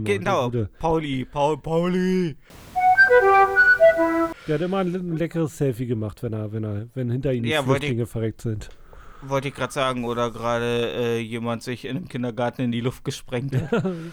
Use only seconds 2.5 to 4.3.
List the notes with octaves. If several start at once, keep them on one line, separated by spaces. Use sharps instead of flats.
F#5
G6
B4
G4
F#6
E5
E4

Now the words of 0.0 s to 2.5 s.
Genau. Pauli, Paul, Pauli.